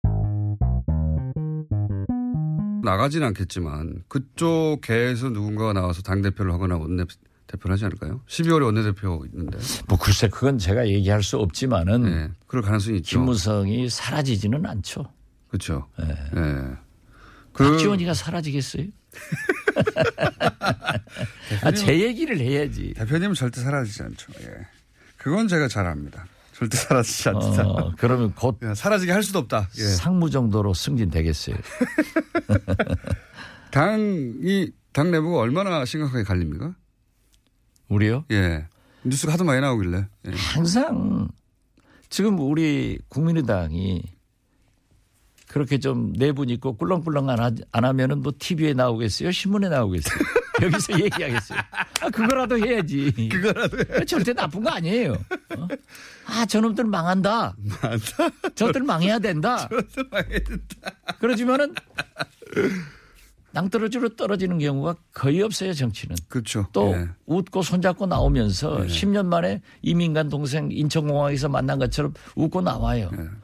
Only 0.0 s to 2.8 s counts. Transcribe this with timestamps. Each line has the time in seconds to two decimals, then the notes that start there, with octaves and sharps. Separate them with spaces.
0.04 G#1
0.23 G#2
0.61 B1
0.88 D#2
1.17 C3
1.36 D#3
1.71 G#2
1.90 G2
2.09 B3
2.34 D#3
2.59 G#3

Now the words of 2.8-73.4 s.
나가지는 않겠지만 그쪽 계에서 누군가가 나와서 당 대표를 하거나 원내 대표를 하지 않을까요? 12월에 원내 대표 있는데. 뭐 글쎄 그건 제가 얘기할 수 없지만은 예. 그럴 가능성이 있죠. 김무성이 사라지지는 않죠. 그렇죠. 예. 예. 그 박지원이가 사라지겠어요? 아, 제 얘기를 해야지. 대표님은 절대 사라지지 않죠. 예. 그건 제가 잘 압니다. 절대 사라지지 않는다. 어, 그러면 곧 예, 사라지게 할 수도 없다. 예. 상무 정도로 승진되겠어요. 당이 당 내부가 얼마나 심각하게 갈립니까? 우리요? 예. 뉴스가 하도 많이 나오길래. 예. 항상 지금 우리 국민의당이 그렇게 좀 내분 있고 꿀렁꿀렁 안, 하, 안 하면은 뭐 TV에 나오겠어요? 신문에 나오겠어요? 여기서 얘기하겠어요? 아, 그거라도 해야지. 그거라도 절대 나쁜 거 아니에요. 어? 아, 저놈들 망한다. 망한다? 저들 망해야 된다. 저들 망해야 된다. 그러지만은 낭떠러지로 떨어지는 경우가 거의 없어요, 정치는. 그렇죠. 또 예. 웃고 손잡고 나오면서 10년 만에 이민간 동생 인천공항에서 만난 것처럼 웃고 나와요.